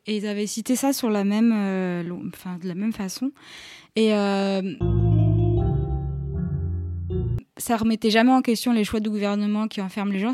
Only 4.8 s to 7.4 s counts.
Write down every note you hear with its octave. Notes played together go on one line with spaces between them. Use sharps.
B1 A2 E3 F4
F4
D#4
E4
F4
C#2 C#3 F3 G4
F2 D3 F3
B1 A#2 F3 F#4